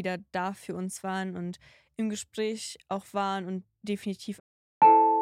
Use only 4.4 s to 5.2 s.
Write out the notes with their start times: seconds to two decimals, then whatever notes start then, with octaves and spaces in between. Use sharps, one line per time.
4.82 E4 A4 C5 A5